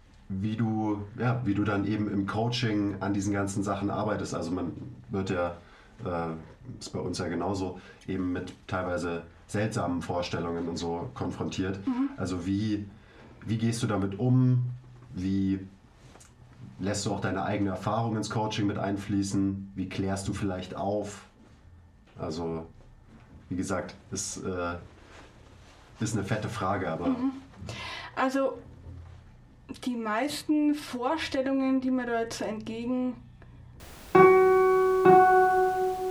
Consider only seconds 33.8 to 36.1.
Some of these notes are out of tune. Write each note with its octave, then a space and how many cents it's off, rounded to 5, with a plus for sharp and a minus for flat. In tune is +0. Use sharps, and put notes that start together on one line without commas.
F#4 +25
F#4 +5